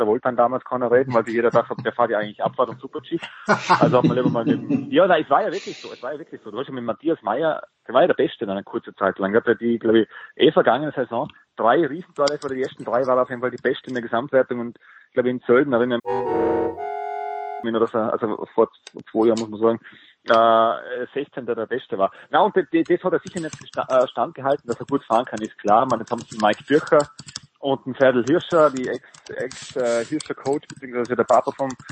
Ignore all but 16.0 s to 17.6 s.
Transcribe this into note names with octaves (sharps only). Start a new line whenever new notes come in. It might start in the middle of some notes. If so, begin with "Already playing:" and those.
B2 G4 B4 G#5 A#5
F2 A2 D#3 F#4 A4 A#5
G#4 F5 F#5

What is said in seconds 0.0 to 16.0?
wollte dann damals keiner reden, weil sich jeder dachte, der fährt ja eigentlich Abfahrt und Super-G. Also hat man lieber mal mit, ja, nein, es war ja wirklich so, es war ja wirklich so. Du hast ja mit Matthias Meyer, der war ja der Beste in einer kurzen Zeit lang. Er hat die, glaube ich, eh vergangene Saison drei Riesentore, oder die ersten drei war auf jeden Fall die Beste in der Gesamtwertung und ich glaube in Sölden erinnere ich